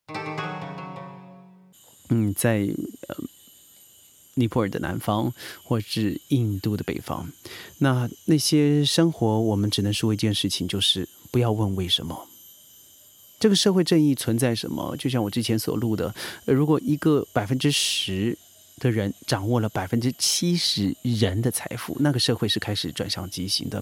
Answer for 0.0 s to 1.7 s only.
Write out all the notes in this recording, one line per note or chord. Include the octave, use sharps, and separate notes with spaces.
D#3
G4 A4
D#3
F#4 G#4
F#3
C#3
F#3
C#3